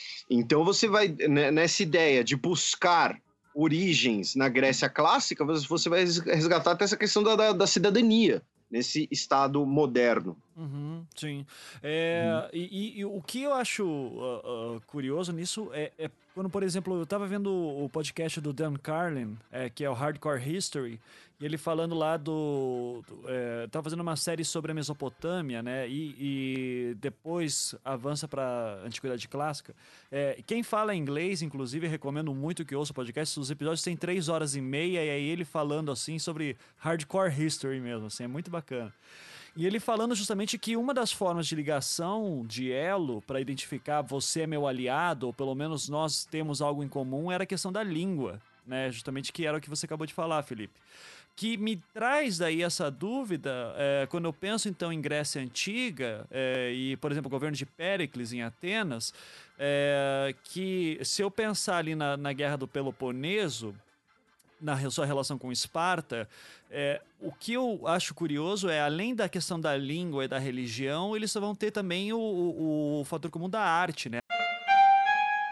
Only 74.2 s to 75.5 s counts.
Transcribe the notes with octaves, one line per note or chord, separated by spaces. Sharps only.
F5
G5
G#5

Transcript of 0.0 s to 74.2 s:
Então você vai né, nessa ideia de buscar origens na Grécia clássica, você vai resgatar até essa questão da, da, da cidadania nesse estado moderno. Uhum, sim. É, uhum. E, e, o que eu acho uh, uh, curioso nisso é, é, quando, por exemplo, eu estava vendo o podcast do Dan Carlin, é, que é o Hardcore History, e ele falando lá do. do é, tava fazendo uma série sobre a Mesopotâmia, né? E, e depois avança para Antiguidade Clássica. É, quem fala inglês, inclusive, recomendo muito que ouça o podcast. Os episódios têm três horas e meia, e aí ele falando assim sobre hardcore history mesmo, assim, é muito bacana. E ele falando justamente que uma das formas de ligação, de elo, para identificar você é meu aliado, ou pelo menos nós temos algo em comum, era a questão da língua, né? Justamente que era o que você acabou de falar, Felipe que me traz daí essa dúvida é, quando eu penso então em Grécia Antiga é, e, por exemplo, o governo de Péricles em Atenas, é, que se eu pensar ali na, na Guerra do Peloponeso, na sua relação com Esparta, é, o que eu acho curioso é, além da questão da língua e da religião, eles vão ter também o, o, o fator comum da arte, né?